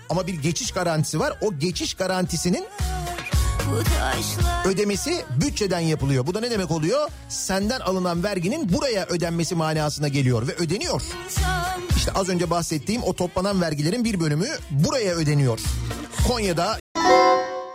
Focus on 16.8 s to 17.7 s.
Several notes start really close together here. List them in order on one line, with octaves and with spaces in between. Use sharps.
E4 A5 F#4 C5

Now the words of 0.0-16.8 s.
Ama bir geçiş garantisi var. O geçiş garantisinin ödemesi bütçeden yapılıyor. Bu da ne demek oluyor? Senden alınan verginin buraya ödenmesi manasına geliyor ve ödeniyor. İşte az önce bahsettiğim o toplanan vergilerin bir bölümü buraya ödeniyor. Konya'da